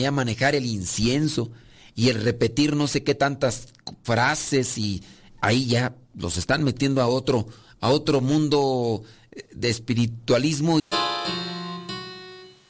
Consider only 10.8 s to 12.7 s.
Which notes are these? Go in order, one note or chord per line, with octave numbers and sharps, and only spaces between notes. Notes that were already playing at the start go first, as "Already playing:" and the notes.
D4 F4 G#4 A4 B4 C5
F3 F#4 C5
F#4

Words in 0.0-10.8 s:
a manejar el incienso y el repetir no sé qué tantas frases y ahí ya los están metiendo a otro, a otro mundo de espiritualismo